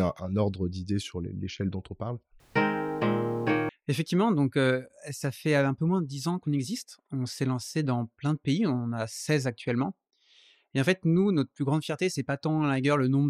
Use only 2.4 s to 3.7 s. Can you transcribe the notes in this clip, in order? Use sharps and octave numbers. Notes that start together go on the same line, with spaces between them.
D#3 G#3 C4 A#4
A#2 G#3 C4
D#3 A#3 C#5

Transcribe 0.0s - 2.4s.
un ordre d'idée sur l'échelle dont on parle?